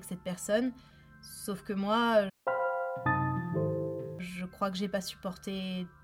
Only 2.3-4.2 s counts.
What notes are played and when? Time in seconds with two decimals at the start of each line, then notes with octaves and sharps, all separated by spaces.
2.47 C5 F5 G5 B5 F6
3.05 F#2 C3 D#4 A5 D#6 A6
3.36 F3
3.52 G#2 D#3 E4 G4 A4 C5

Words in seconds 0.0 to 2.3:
cette personne, sauf que moi,